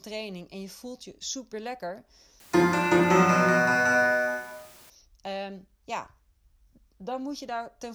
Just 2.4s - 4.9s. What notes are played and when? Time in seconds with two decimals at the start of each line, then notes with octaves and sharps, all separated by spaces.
2.54 F3 F4
2.73 D4
2.92 F3 D4
3.10 F3 F#3
3.29 B2
3.49 B2
3.68 B2
3.86 B2